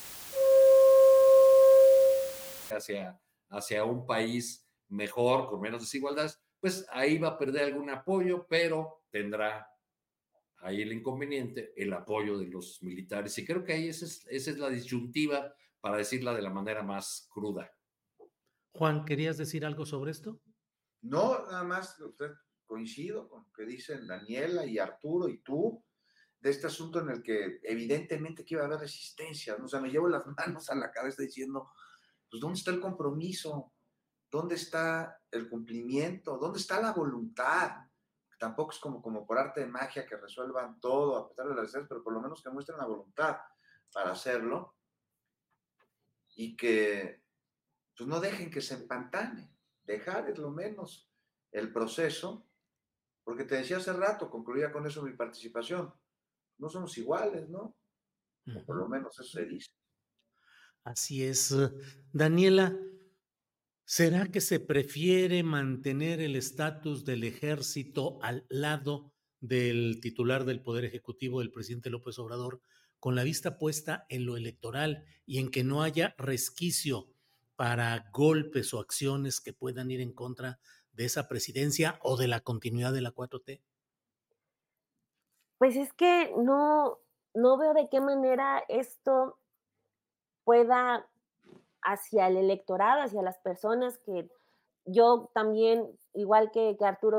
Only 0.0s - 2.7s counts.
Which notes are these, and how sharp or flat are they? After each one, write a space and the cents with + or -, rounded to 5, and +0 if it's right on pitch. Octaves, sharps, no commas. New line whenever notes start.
C5 +35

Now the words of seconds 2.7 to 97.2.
hacia, hacia un país mejor, con menos desigualdades, pues ahí va a perder algún apoyo, pero tendrá ahí el inconveniente, el apoyo de los militares. Y creo que ahí esa es, esa es la disyuntiva, para decirla de la manera más cruda. Juan, ¿querías decir algo sobre esto? No, nada más usted coincido con lo que dicen Daniela y Arturo y tú de este asunto en el que evidentemente que iba a haber resistencia. ¿no? O sea, me llevo las manos a la cabeza diciendo, pues, ¿dónde está el compromiso? ¿Dónde está el cumplimiento? ¿Dónde está la voluntad? Tampoco es como, como por arte de magia que resuelvan todo a pesar de las necesidades, pero por lo menos que muestren la voluntad para hacerlo y que pues no dejen que se empantane, dejar es lo menos el proceso, porque te decía hace rato, concluía con eso mi participación, no somos iguales, ¿no? por lo menos eso se dice. Así es. Daniela, ¿será que se prefiere mantener el estatus del ejército al lado del titular del Poder Ejecutivo, el presidente López Obrador, con la vista puesta en lo electoral y en que no haya resquicio para golpes o acciones que puedan ir en contra de esa presidencia o de la continuidad de la 4T? Pues es que no, no veo de qué manera esto pueda hacia el electorado, hacia las personas que yo también, igual que, Arturo,